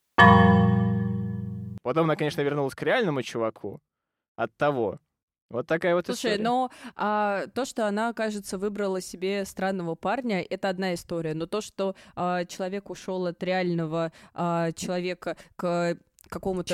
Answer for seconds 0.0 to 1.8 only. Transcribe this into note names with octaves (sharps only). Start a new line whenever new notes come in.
F#2 A#2 F3 G3 B5 C#6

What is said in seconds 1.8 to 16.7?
Потом она, конечно, вернулась к реальному чуваку от того. Вот такая вот Слушай, история. но а, то, что она, кажется, выбрала себе странного парня, это одна история. Но то, что а, человек ушел от реального а, человека к какому-то...